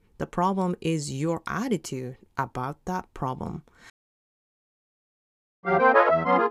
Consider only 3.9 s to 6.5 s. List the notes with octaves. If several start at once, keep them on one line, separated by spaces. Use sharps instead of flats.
E2 F#3 G4 F5
A#3 C4 C5 G5
F4 A4 B4 C#5 D#5 G#5
E2 E5
F#3 B3 C#4 C6
A#3 F4 G#4